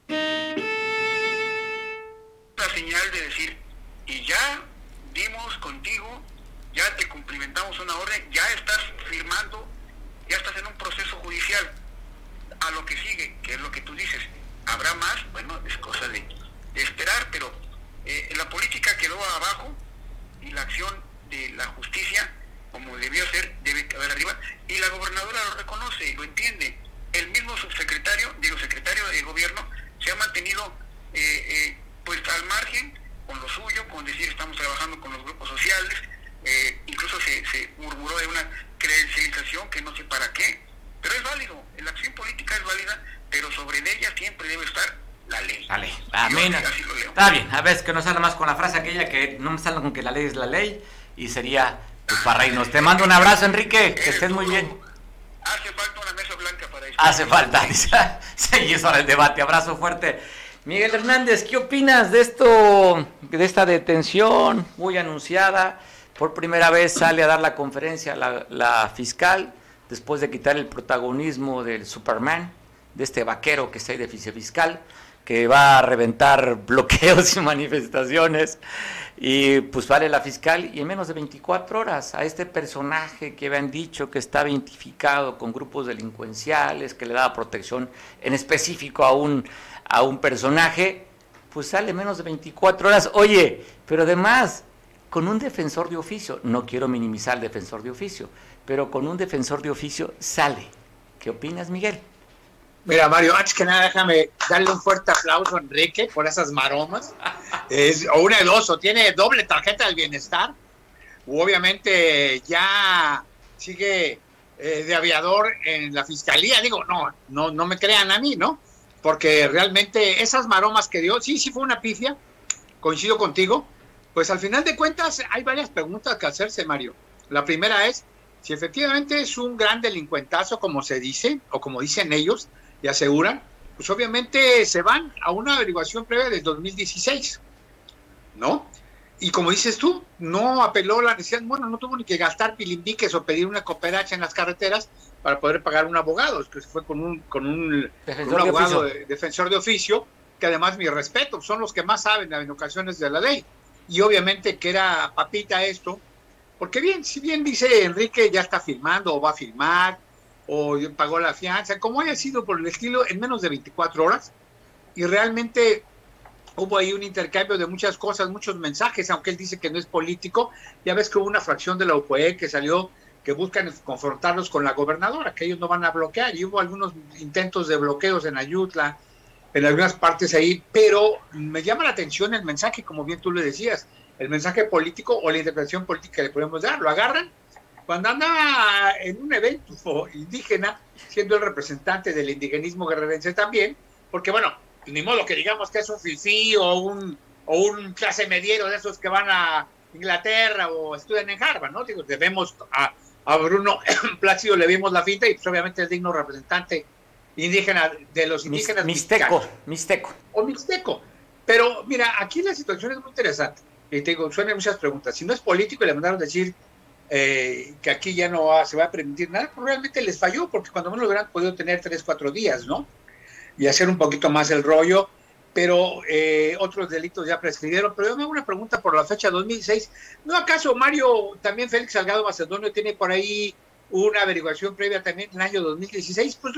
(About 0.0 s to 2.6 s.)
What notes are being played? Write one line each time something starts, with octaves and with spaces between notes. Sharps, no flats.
D#4
A4